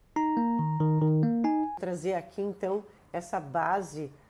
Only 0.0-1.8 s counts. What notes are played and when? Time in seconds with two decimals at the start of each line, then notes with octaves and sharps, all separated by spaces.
0.16 D#4 A#5
0.37 A#3
0.59 D#3
0.80 D#3
1.02 D#3
1.23 A#3
1.44 D#4 G#5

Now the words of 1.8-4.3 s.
trazer aqui então essa base